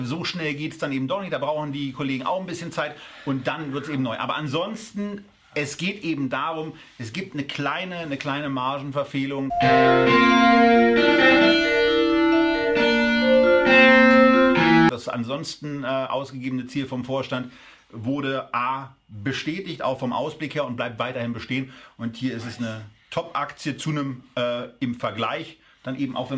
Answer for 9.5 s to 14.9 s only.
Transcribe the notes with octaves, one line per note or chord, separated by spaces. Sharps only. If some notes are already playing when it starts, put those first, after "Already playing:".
Already playing: F5
C3 A#4
F4
A#3 C4
F5
A#4
F4
D4 E4
D4
C4 E4
D4
D4 E5
A#4
E4
E4
E5
A#4
A#3 D4
A#3
C5
F4
A#3 C4
A#3
C5
F4
E3 A#3